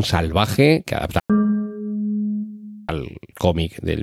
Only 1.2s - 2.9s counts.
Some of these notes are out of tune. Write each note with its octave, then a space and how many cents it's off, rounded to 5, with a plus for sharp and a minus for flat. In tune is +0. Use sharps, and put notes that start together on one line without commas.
G#3 +15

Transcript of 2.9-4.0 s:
al cómic del